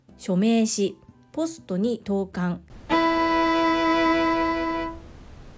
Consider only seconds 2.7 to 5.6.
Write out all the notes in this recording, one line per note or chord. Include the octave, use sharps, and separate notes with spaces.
E4 B4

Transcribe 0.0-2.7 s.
署名しポストに投函。